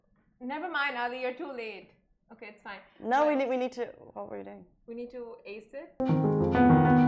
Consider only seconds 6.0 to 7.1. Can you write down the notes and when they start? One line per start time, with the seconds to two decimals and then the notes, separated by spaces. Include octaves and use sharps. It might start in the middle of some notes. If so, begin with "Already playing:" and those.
Already playing: C4
6.09 D#3
6.24 G#3
6.40 F2
6.55 B3
6.70 D#3
6.85 B3